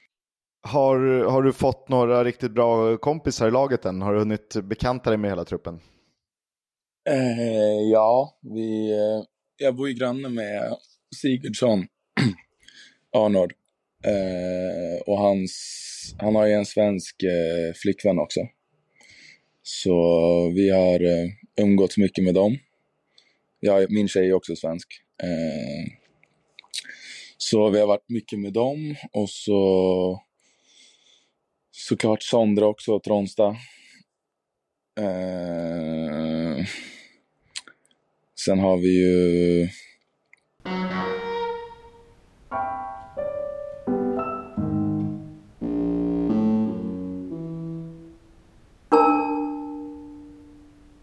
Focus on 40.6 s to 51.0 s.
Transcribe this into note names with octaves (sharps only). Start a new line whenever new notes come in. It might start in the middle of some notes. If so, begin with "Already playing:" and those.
F#3
F#2
A#4
E5 G5 A5 B5 C#6 F6
C#5 D5
G3 B3
E5 E6
G#2 D#3
A#1
A2
F#2
E3
D4 A#4 A5